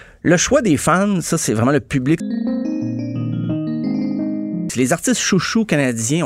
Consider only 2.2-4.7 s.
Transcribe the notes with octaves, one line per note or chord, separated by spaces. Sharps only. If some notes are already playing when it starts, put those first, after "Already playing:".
Already playing: G#3 C4
A#3
A#3 C4
D#4
A#2 D#4
D4
A#2 D#3
F3
F3
D#3 D#4
A#3
G#3 C4
D4
C4
D#4
F3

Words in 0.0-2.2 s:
le choix des fans, ça, c'est vraiment le public.